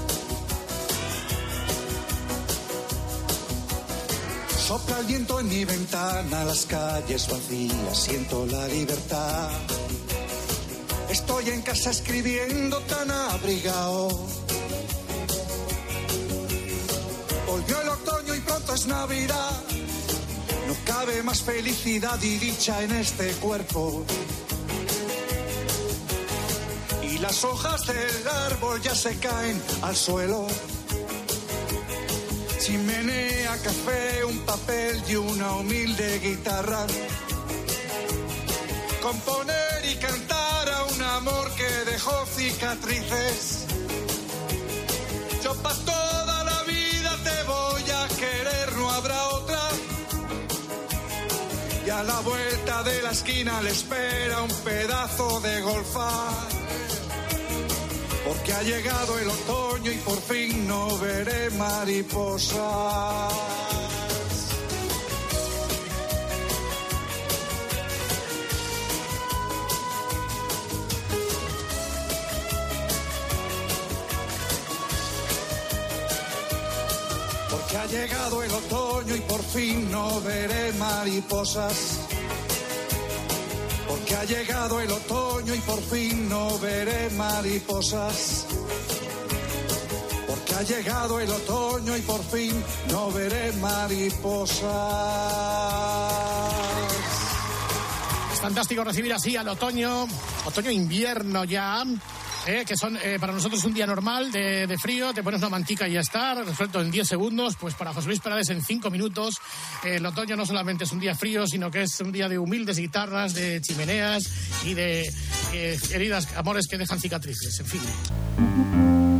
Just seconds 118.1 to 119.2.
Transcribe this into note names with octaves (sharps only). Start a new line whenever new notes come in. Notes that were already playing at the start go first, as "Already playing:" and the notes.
Already playing: A1
G2 A#3
C4
F2 C4